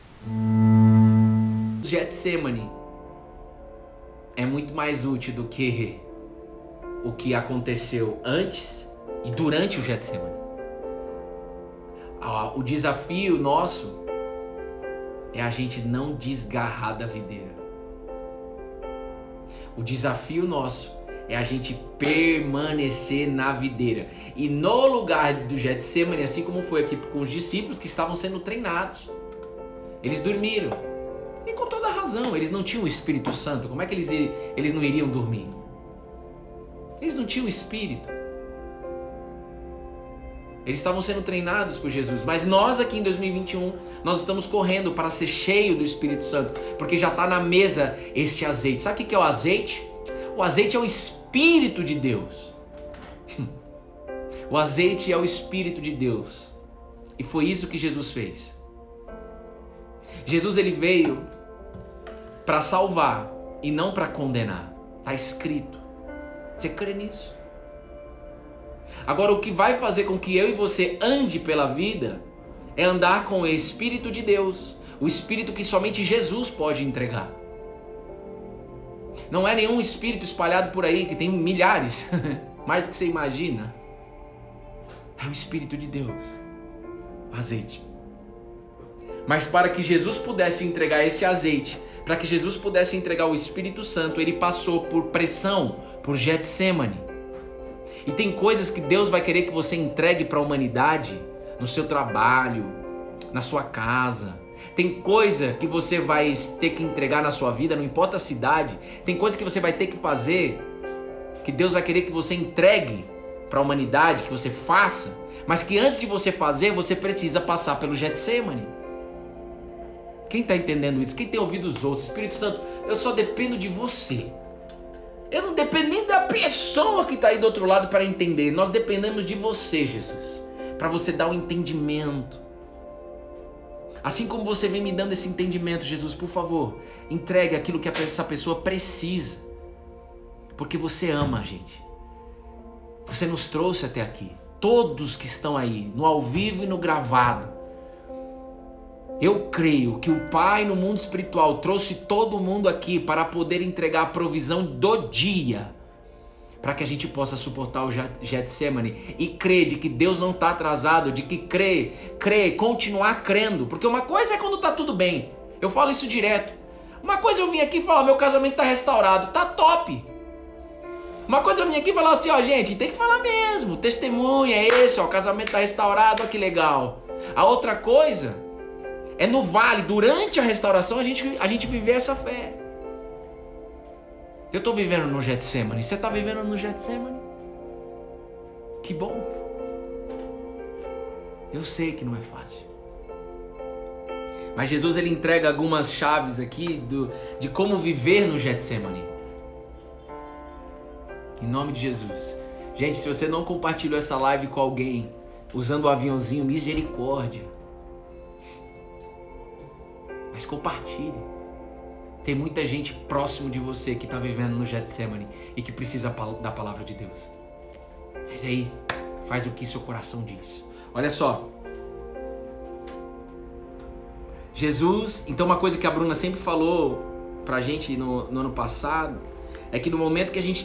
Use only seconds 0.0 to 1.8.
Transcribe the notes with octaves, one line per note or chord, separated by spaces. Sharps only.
A2 A3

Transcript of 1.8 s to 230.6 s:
Getsemane é muito mais útil do que o que aconteceu antes e durante o Getsemane. O desafio nosso é a gente não desgarrar da videira. O desafio nosso é a gente permanecer na videira. E no lugar do Getsemane, assim como foi aqui com os discípulos que estavam sendo treinados, eles dormiram. E com toda razão, eles não tinham o Espírito Santo. Como é que eles, eles não iriam dormir? Eles não tinham o Espírito. Eles estavam sendo treinados por Jesus, mas nós aqui em 2021, nós estamos correndo para ser cheio do Espírito Santo, porque já está na mesa este azeite. Sabe o que é o azeite? O azeite é o Espírito de Deus. O azeite é o Espírito de Deus. E foi isso que Jesus fez. Jesus ele veio para salvar e não para condenar. Está escrito. Você crê nisso? Agora, o que vai fazer com que eu e você ande pela vida é andar com o Espírito de Deus, o Espírito que somente Jesus pode entregar. Não é nenhum espírito espalhado por aí, que tem milhares, mais do que você imagina. É o Espírito de Deus, azeite. Mas para que Jesus pudesse entregar esse azeite, para que Jesus pudesse entregar o Espírito Santo, ele passou por pressão, por Getsemane. E tem coisas que Deus vai querer que você entregue para a humanidade, no seu trabalho, na sua casa. Tem coisa que você vai ter que entregar na sua vida, não importa a cidade. Tem coisa que você vai ter que fazer que Deus vai querer que você entregue para a humanidade, que você faça, mas que antes de você fazer, você precisa passar pelo Getsemane. Quem está entendendo isso? Quem tem ouvido os outros? Espírito Santo, eu só dependo de você. Eu não dependo nem da pessoa que está aí do outro lado para entender. Nós dependemos de você, Jesus, para você dar o entendimento. Assim como você vem me dando esse entendimento, Jesus, por favor, entregue aquilo que essa pessoa precisa. Porque você ama a gente. Você nos trouxe até aqui. Todos que estão aí, no ao vivo e no gravado. Eu creio que o Pai no mundo espiritual trouxe todo mundo aqui para poder entregar a provisão do dia. Para que a gente possa suportar o Getsemane e crer de que Deus não está atrasado, de que crer, crer, continuar crendo. Porque uma coisa é quando tá tudo bem. Eu falo isso direto. Uma coisa é eu vim aqui falar, meu casamento tá restaurado, tá top. Uma coisa eu vim aqui falar assim, ó, gente, tem que falar mesmo. Testemunha é esse, ó, o casamento tá restaurado, ó, que legal. A outra coisa é no vale, durante a restauração, a gente, a gente viver essa fé. Eu tô vivendo no Getsemane, você tá vivendo no Getsemane? Que bom. Eu sei que não é fácil. Mas Jesus ele entrega algumas chaves aqui do, de como viver no Getsemane. Em nome de Jesus. Gente, se você não compartilhou essa live com alguém usando o aviãozinho, misericórdia. Mas compartilhe. Tem muita gente próximo de você que está vivendo no Getsemane e que precisa da palavra de Deus. Mas aí, faz o que seu coração diz. Olha só. Jesus, então uma coisa que a Bruna sempre falou pra gente no, no ano passado é que no momento que a gente